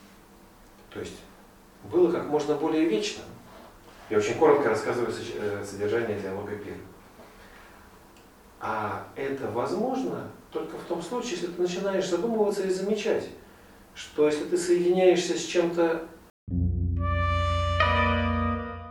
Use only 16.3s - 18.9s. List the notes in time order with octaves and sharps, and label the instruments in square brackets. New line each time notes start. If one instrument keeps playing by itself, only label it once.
[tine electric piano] B1 F2
[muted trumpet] D5
[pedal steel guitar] A#3 B4 D#5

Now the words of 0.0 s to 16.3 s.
То есть было как можно более вечным. Я очень коротко рассказываю э, содержание диалога Пир. А это возможно только в том случае, если ты начинаешь задумываться и замечать, что если ты соединяешься с чем-то